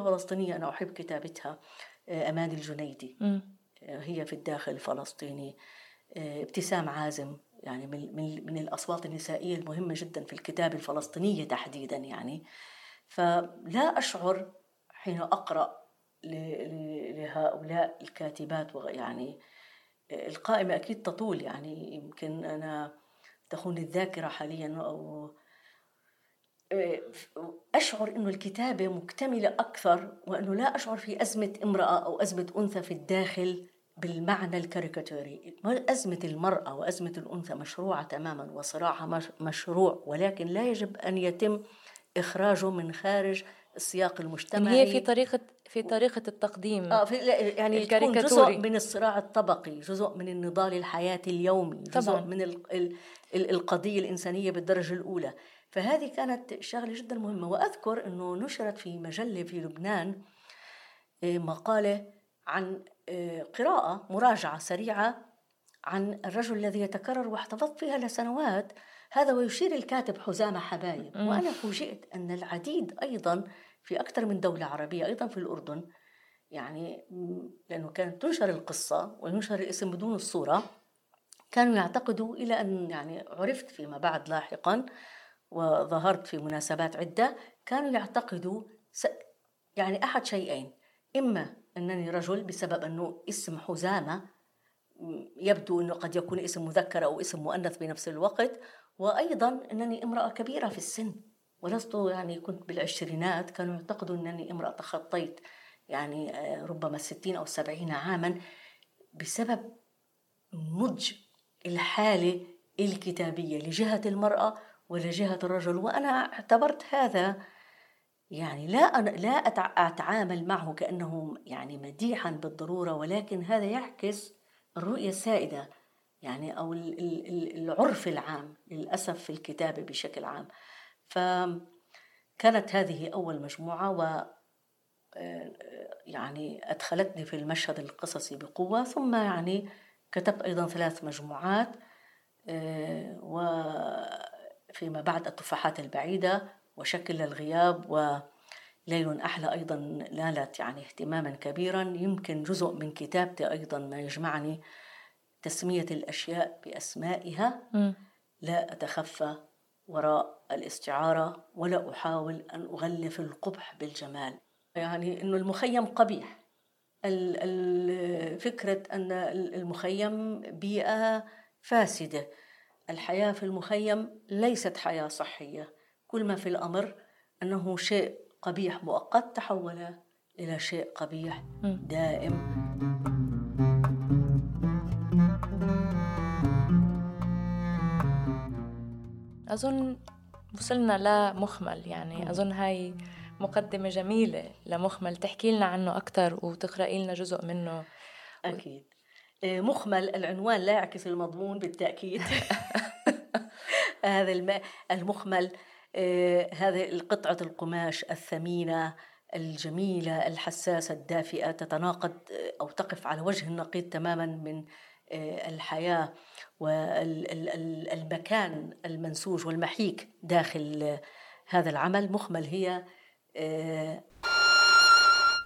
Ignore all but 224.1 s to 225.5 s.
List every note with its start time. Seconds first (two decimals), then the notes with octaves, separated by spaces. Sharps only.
224.30 F6